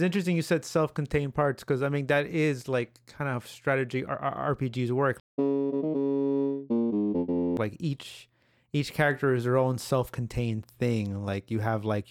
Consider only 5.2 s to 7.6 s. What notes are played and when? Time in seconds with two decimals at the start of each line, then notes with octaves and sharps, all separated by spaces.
5.38 C#3
5.72 C#3
5.82 D#3
5.94 C#3
6.70 A#2
6.92 G#2
7.14 F2
7.28 F2